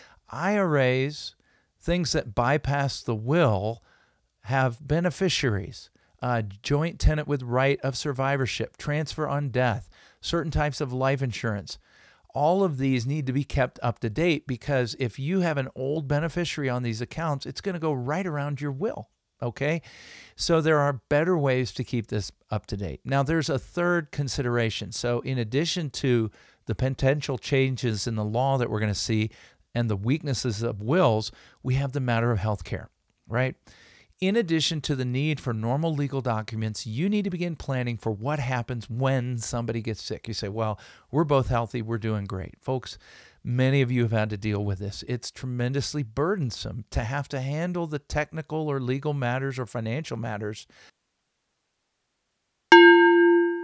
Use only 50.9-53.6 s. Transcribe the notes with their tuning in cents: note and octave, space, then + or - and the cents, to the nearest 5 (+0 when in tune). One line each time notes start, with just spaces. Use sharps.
F4 -25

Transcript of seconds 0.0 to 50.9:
IRAs, things that bypass the will, have beneficiaries, uh, joint tenant with right of survivorship, transfer on death, certain types of life insurance, all of these need to be kept up to date because if you have an old beneficiary on these accounts, it's going to go right around your will. Okay. So there are better ways to keep this up to date. Now, there's a third consideration. So, in addition to the potential changes in the law that we're going to see and the weaknesses of wills, we have the matter of health care, right? In addition to the need for normal legal documents, you need to begin planning for what happens when somebody gets sick. You say, Well, we're both healthy, we're doing great. Folks, many of you have had to deal with this. It's tremendously burdensome to have to handle the technical or legal matters or financial matters